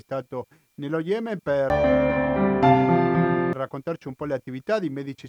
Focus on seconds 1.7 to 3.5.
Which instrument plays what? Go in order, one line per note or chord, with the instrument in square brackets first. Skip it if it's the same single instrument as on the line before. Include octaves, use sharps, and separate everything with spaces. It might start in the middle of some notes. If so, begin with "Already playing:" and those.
Already playing: [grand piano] D2 D5 G5
C4
C4
G3
C3 F5 A5
F3
F3